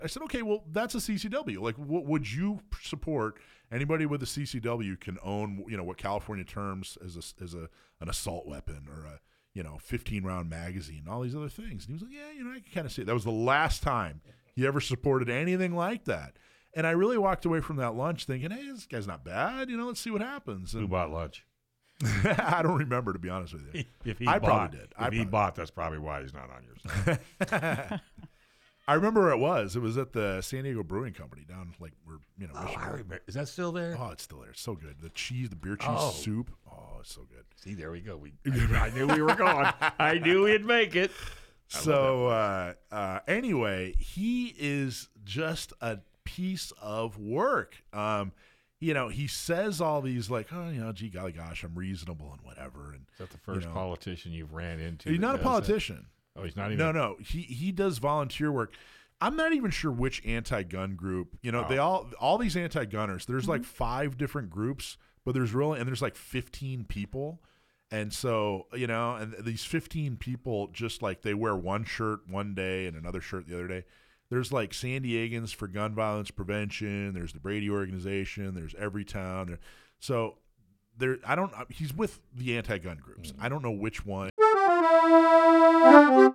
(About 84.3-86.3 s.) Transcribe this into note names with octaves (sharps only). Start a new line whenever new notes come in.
A4
G4
F4
E4
C4
D4
C4
G4